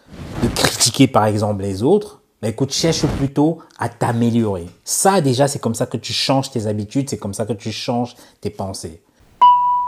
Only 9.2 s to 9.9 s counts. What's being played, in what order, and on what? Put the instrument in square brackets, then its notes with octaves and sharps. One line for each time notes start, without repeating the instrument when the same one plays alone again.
[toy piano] B5